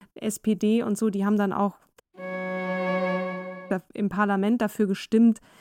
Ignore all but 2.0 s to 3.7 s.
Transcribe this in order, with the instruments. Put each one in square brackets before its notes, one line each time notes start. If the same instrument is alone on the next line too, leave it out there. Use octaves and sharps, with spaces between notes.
[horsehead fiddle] F#3 C#5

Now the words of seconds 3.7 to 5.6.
im Parlament dafür gestimmt,